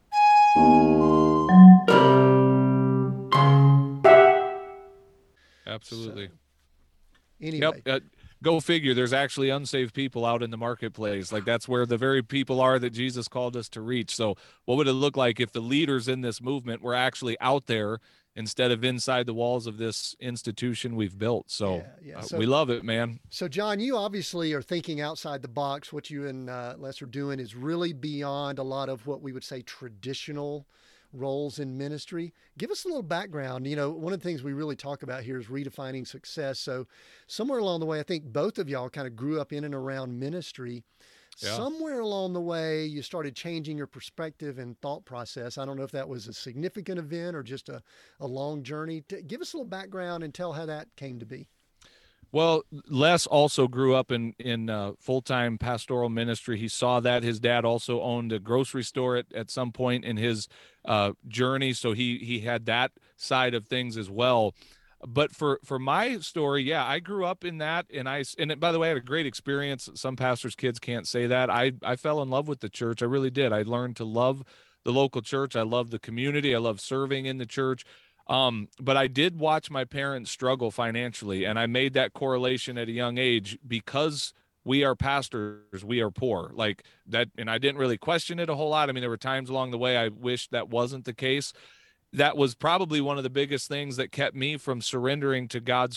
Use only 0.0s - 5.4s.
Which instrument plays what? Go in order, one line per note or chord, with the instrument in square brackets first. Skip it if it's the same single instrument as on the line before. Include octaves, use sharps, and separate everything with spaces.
[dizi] G#5
[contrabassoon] D#2 [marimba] B3
[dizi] C6
[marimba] F#3
[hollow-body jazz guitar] C3 G3 A#4
C#3 C6
[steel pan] G4 E5 F#5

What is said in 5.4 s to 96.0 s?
Absolutely. So, anyway. Yep. Uh, go figure there's actually unsaved people out in the marketplace. Like that's where the very people are that jesus called us to reach. So what would it look like if the leaders in this movement were actually out there instead of inside the walls of this institution we've built? So, yeah, yeah. Uh, so uh, we love it man. So john you obviously are thinking outside the box. What you and uh, les are doing is really beyond a lot of what we would say traditional roles in ministry. Give us a little background. You know, one of the things we really talk about here is redefining success. So, somewhere along the way, I think both of y'all kind of grew up in and around ministry. Yeah. Somewhere along the way, you started changing your perspective and thought process. I don't know if that was a significant event or just a, a long journey. Give us a little background and tell how that came to be. Well, Les also grew up in in uh, full time pastoral ministry. He saw that his dad also owned a grocery store at, at some point in his uh, journey, so he he had that side of things as well. But for for my story, yeah, I grew up in that, and I and it, by the way, I had a great experience. Some pastors' kids can't say that. I I fell in love with the church. I really did. I learned to love the local church. I love the community. I love serving in the church. Um, but I did watch my parents struggle financially, and I made that correlation at a young age because we are pastors, we are poor. Like that, and I didn't really question it a whole lot. I mean, there were times along the way I wished that wasn't the case. That was probably one of the biggest things that kept me from surrendering to God's